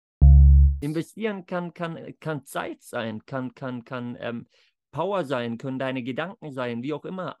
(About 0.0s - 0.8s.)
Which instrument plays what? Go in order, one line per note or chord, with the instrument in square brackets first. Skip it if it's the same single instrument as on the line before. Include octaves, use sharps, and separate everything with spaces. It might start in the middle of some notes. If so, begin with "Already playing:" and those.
[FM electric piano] C#2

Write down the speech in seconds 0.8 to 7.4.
Investieren kann, kann, kann Zeit sein, kann, kann, kann ähm, Power sein, können deine Gedanken sein, wie auch immer.